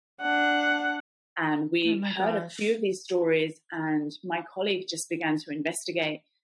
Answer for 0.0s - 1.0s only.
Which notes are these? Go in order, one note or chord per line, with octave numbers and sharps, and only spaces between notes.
D4 F#5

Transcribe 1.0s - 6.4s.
And we oh heard gosh. a few of these stories, and my colleague just began to investigate.